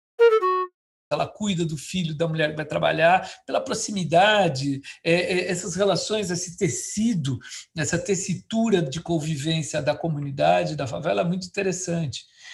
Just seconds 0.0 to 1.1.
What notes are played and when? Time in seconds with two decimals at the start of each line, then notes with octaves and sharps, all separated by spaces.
0.19 A#4
0.30 A4
0.40 F#4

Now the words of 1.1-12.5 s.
ela cuida do filho da mulher que vai trabalhar, pela proximidade, é, é, essas relações, esse tecido, essa tessitura de convivência da comunidade, da favela, é muito interessante,